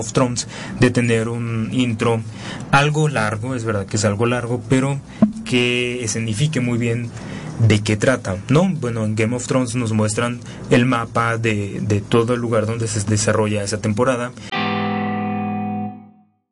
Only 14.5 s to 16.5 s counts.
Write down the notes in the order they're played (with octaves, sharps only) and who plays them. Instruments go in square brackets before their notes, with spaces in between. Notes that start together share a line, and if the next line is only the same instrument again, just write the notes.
[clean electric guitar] G#2 E3 B3 G4